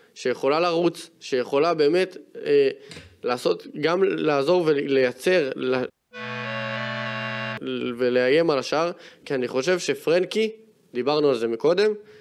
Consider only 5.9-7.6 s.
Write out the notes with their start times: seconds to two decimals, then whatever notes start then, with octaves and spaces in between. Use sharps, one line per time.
6.13 B2 A3 B4
6.44 C#5
6.74 D5
7.04 C#5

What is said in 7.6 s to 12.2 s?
ולאיים על השאר, כי אני חושב שפרנקי, דיברנו על זה מקודם,